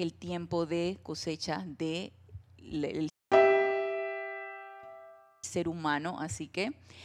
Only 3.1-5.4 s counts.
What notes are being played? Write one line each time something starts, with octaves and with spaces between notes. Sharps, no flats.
G4 E5